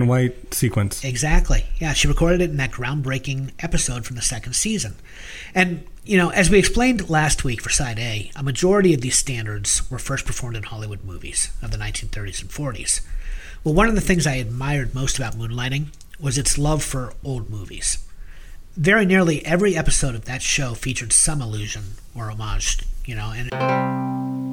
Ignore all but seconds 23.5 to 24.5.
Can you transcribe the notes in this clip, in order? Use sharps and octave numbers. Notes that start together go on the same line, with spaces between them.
C3
C4
G3